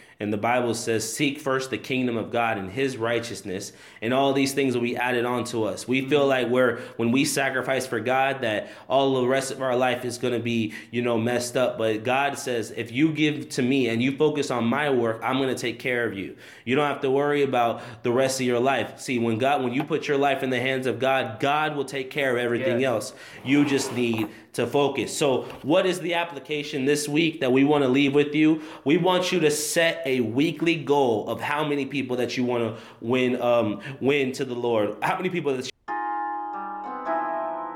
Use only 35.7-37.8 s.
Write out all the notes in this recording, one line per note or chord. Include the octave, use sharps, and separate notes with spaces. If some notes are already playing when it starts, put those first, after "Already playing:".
D#4 F4 G#4
G3
B3 C4 F#5
E3 F3 D#4 E4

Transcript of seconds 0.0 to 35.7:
And the Bible says, Seek first the kingdom of God and his righteousness, and all these things will be added on to us. We feel like we're, when we sacrifice for God, that all the rest of our life is going to be, you know, messed up. But God says, if you give to me and you focus on my work, I'm going to take care of you. You don't have to worry about the rest of your life. See, when God, when you put your life in the hands of God, God will take care of everything Yes. else. You just need to focus. So, what is the application this week that we want to leave with you? We want you to set a weekly goal of how many people that you want to win um, win to the Lord. How many people that